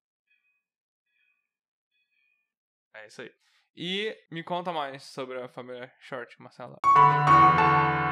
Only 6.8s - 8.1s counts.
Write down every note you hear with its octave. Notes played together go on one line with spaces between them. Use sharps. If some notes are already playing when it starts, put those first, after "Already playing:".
C#6
D3 B5
D3
E2 C#6
E2
D3 A5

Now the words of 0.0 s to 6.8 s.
É isso aí. E me conta mais sobre a família Short, Marcela.